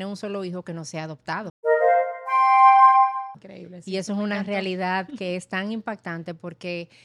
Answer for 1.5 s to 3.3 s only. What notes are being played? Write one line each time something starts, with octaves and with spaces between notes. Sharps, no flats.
A#4 D#5
C5 F5
G5 C6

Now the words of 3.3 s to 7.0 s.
Increíble. y eso es una realidad que es tan impactante porque